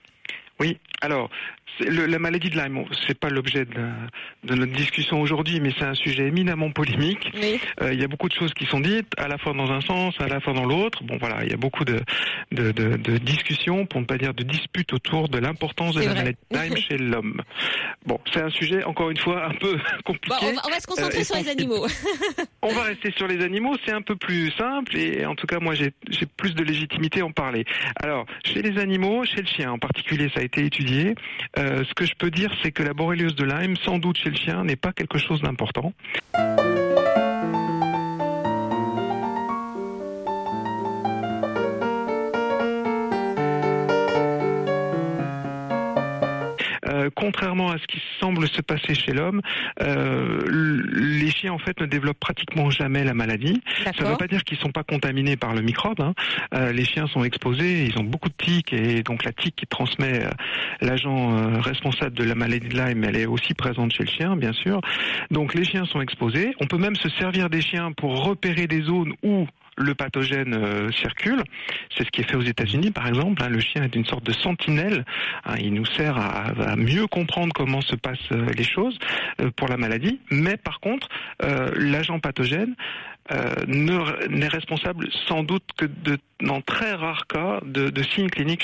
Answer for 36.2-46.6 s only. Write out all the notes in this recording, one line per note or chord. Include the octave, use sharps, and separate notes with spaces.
F5
A2 E5
D5
F3
C#5
C#4
D5
E5
A3 F5
E3
A5
E3
G5
E3 A5
D4 A5
A2 A#5
A#2 A#5
G3 F5
G5
A#3 A5
A#5
A#3 C#6
G3
D4
G3 A5
A5
A2
A#5
G3
A5
A2 G5
F5
A2
D5
G3 A#4
C#5
A#3 A#4
D4 A4
A#3 A#4
C#5
A#3 A#4
A#3 A4
G3 G4
D3 A4
G3 A4
D4 A#4
A#4
D3 A4
G3 A4
D3 C#5
E3
C#3
C#3
A#3 C#5
C#3 D5
C#3 D5
A#4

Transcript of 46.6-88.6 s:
Euh, contrairement à ce qui semble se passer chez l'homme, euh, les chiens en fait ne développent pratiquement jamais la maladie. Ça ne veut pas dire qu'ils sont pas contaminés par le microbe. hein. Euh, les chiens sont exposés, ils ont beaucoup de tiques et donc la tique qui transmet euh, l'agent euh, responsable de la maladie de Lyme, elle est aussi présente chez le chien, bien sûr. Donc les chiens sont exposés. On peut même se servir des chiens pour repérer des zones où le pathogène euh, circule. C'est ce qui est fait aux États-Unis, par exemple. hein. Le chien est une sorte de sentinelle. hein. Il nous sert à, mieux comprendre comment se passent euh, les choses euh, pour la maladie. Mais par contre, l'agent pathogène ne- n'est responsable sans doute que de, dans très rares cas de, de signes cliniques